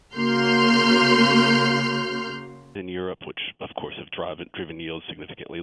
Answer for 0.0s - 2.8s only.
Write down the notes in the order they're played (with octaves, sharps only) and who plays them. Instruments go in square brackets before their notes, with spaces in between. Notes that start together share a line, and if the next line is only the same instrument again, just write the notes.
[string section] C#3 A#3 F#4 C6 F6 G6